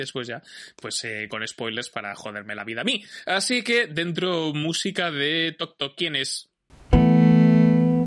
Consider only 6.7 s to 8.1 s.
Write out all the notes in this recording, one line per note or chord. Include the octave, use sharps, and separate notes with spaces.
E3 A3 B3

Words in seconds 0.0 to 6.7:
después ya, pues eh, con spoilers para joderme la vida a mí. Así que dentro música de Tok, ¿quién es?